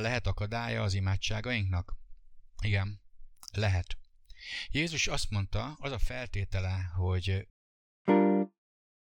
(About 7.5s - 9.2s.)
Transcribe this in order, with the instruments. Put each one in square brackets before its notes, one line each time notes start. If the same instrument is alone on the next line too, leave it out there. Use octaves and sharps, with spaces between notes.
[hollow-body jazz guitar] G3 D4 F4 A#4